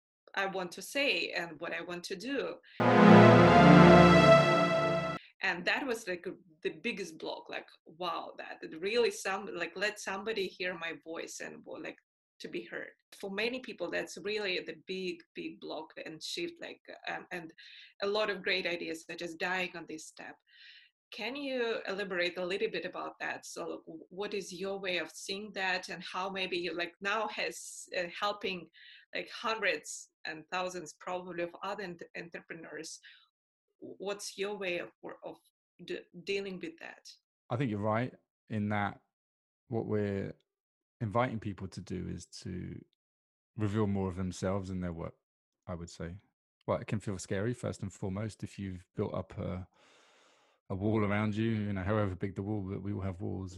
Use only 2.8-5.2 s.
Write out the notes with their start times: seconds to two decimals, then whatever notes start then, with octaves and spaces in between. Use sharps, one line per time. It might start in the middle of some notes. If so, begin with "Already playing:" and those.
Already playing: A#2 F3 G#3 B3
2.92 E5
3.27 D#2 D3 F3 F5
3.63 E5